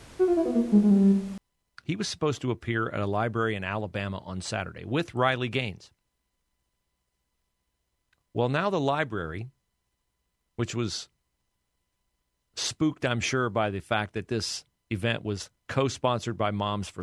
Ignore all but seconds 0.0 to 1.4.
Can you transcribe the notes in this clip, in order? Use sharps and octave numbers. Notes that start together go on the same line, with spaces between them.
F#4
F4
E4
B3
A#3
G#3
G#3
G3